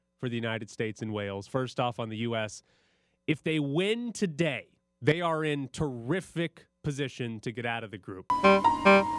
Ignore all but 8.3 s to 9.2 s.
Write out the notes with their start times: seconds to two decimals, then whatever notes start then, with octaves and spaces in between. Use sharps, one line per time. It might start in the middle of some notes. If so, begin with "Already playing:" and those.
Already playing: B5
8.44 G3 C6
8.64 A#5
8.85 G3 C6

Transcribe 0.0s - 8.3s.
for the United States and Wales. First off, on the U.S., if they win today, they are in terrific position to get out of the group